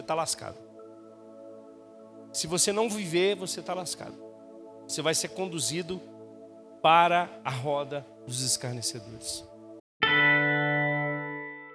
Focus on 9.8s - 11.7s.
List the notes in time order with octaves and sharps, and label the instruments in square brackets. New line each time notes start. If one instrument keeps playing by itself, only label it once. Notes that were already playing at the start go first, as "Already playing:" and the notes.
[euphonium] D3 [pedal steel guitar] A4 B4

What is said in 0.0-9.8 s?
está lascado. Se você não viver, você está lascado. Você vai ser conduzido para a roda dos escarnecedores.